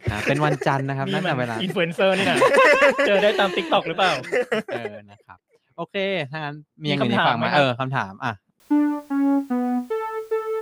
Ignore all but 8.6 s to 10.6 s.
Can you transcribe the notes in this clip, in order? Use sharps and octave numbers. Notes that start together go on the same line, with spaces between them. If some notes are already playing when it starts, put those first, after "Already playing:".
D4
C#4
B3
A4
A4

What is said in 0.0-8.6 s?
อ่าเป็นวันจันทร์นะครับนี่นั่นมัแต่เวลาอินฟลูเอนเซอร์นี่นะเจอได้ตามติ๊กต็อกหรือเปล่าเออนะครับโอเคถ้างั้นมีอย่างอื่นมีอีกคำถามฝั่งไหมไหมครับเออคำถามอะ